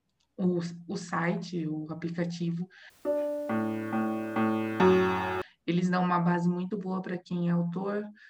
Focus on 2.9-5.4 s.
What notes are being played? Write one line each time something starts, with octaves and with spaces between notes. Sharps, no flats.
D4
A2
A2
A2
F#2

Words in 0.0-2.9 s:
o, o site, o aplicativo,